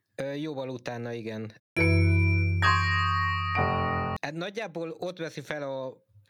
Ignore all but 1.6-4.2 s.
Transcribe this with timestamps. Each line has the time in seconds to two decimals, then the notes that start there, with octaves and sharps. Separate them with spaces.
1.77 F#2 E3 E4 B4 C#7 D7
2.62 C6 C#6 D#6 G6 G#6 A#6
3.55 F1 F#5 D7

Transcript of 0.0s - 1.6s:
Ö, jóval utána, igen.